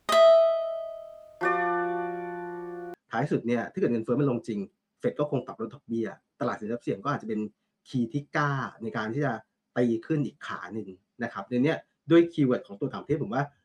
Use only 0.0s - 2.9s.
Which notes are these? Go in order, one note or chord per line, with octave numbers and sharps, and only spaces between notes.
D#5 E5
F3 F#4 D5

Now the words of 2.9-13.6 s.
ท้ายสุดเนี่ยถ้าเกิดเงินเฟ้อไม่ลงจริงเฟดก็คงปรับลดดอกเบี้ยตลาดสินทรัพย์เสี่ยงก็อาจจะเป็น key ที่กล้า ในการที่จะตีขึ้นอีกขาหนึ่งนะครับในนี้ ด้วย keyword ของตัวต่างประเทศผมว่า